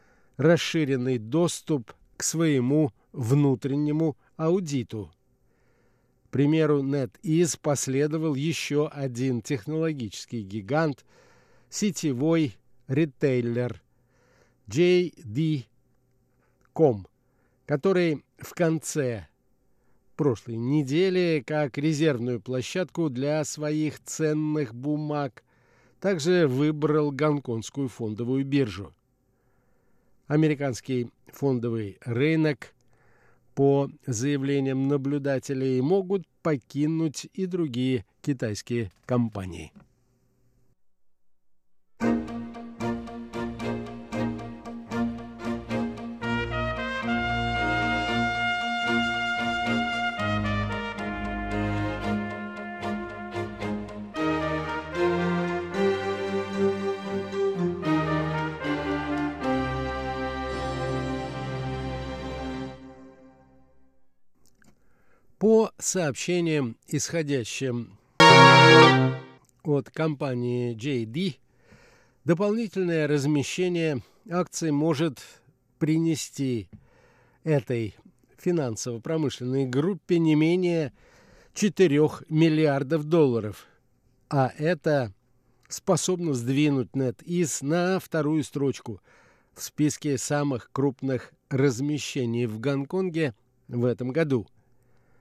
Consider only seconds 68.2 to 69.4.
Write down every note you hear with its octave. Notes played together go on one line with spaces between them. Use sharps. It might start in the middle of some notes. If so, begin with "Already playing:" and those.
Already playing: E3 A#4 C#5
C3
E3
C3
G4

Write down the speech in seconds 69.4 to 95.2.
от компании JD, дополнительное размещение акций может принести этой финансово-промышленной группе не менее 4 миллиардов долларов, а это способно сдвинуть NetEase на вторую строчку в списке самых крупных размещений в Гонконге в этом году–